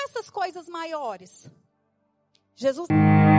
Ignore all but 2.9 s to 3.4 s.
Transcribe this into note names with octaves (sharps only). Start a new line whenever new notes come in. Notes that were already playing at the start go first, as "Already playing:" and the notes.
Already playing: G#2 D#3